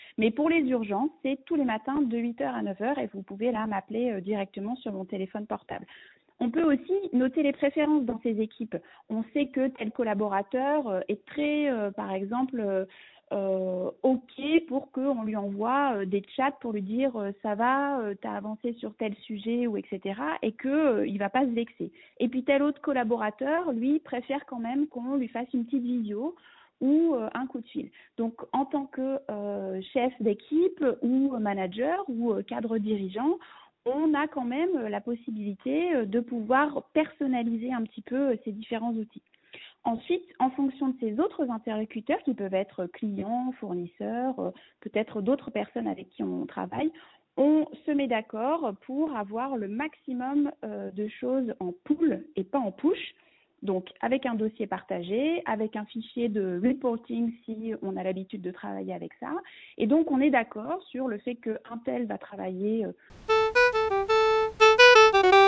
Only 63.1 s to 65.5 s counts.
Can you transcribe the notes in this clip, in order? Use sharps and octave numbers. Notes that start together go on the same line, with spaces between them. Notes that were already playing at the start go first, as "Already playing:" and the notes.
A4
B4
A4
G4
A4
A4
B4
A4
G4
F#4
G4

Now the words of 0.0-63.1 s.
Mais pour les urgences, c'est tous les matins de 8h à 9h et vous pouvez là m'appeler euh, directement sur mon téléphone portable. On peut aussi noter les préférences dans ces équipes. On sait que tel collaborateur euh, est très, par exemple, euh, OK pour qu'on lui envoie euh, des chats pour lui dire euh, ça va, tu as avancé sur tel sujet ou etc. et qu'il il va pas se vexer. Et puis tel autre collaborateur, lui, préfère quand même qu'on lui fasse une petite vidéo ou un coup de fil. Donc en tant que chef d'équipe ou manager ou cadre dirigeant, on a quand même la possibilité de pouvoir personnaliser un petit peu ces différents outils. Ensuite, en fonction de ces autres interlocuteurs, qui peuvent être clients, fournisseurs, euh, peut-être d'autres personnes avec qui on travaille, on se met d'accord pour avoir le maximum euh, de choses en pool et pas en push. Donc, avec un dossier partagé, avec un fichier de reporting si on a l'habitude de travailler avec ça. Et donc, on est d'accord sur le fait qu'un tel va travailler euh,